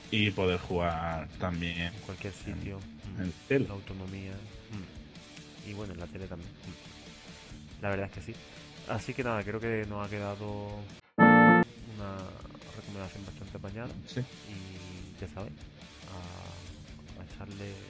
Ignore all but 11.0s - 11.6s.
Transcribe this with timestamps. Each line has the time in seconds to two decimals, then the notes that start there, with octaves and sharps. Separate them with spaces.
11.18 A#2 F3 A#3 D4 A4
11.47 F3 A#3